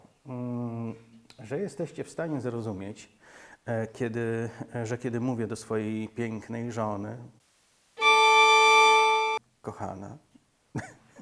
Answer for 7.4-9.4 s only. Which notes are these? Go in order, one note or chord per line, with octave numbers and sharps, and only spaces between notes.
A4 D6